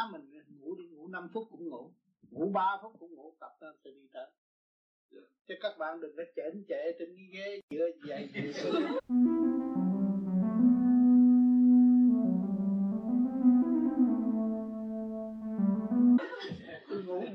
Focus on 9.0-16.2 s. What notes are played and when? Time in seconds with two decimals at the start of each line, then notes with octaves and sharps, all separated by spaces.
9.09 B3
9.26 E4
9.43 C4
9.59 C4
9.75 F#3
9.92 G3
10.26 F#3
10.42 A3
10.59 B3
10.76 B3
12.08 A3
12.25 F#3
12.42 G3
12.58 G3
12.75 G3
12.92 A3
13.08 B3
13.25 C4
13.42 B3
13.62 E4
13.74 D#4
13.86 C4
13.97 B3
14.08 A3
15.41 A3
15.58 G3
15.75 A3
15.91 B3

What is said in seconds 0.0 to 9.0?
mình ngủ đi ngủ 5 phút cũng ngủ. Ngủ 3 phút cũng ngủ tập nó sẽ đi tới. Yeah. Dạ. chứ các bạn đừng có chảnh chệ trên cái ghế dựa vậy